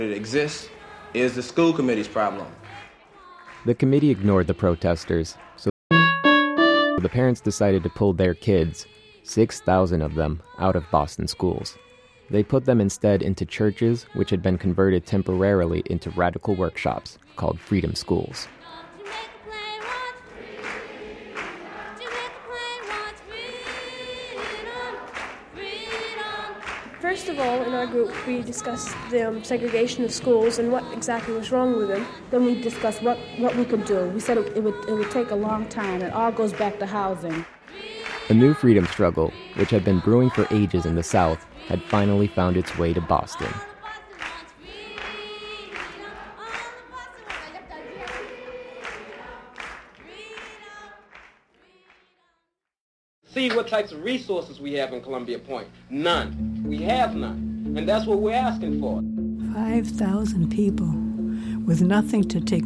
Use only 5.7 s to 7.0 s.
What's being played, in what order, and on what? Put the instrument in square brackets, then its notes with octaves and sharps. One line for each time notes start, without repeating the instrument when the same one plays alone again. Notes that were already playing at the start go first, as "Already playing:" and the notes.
[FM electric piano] E3 [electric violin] C#5
[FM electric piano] D4 [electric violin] C#5
[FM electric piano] E4 [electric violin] D5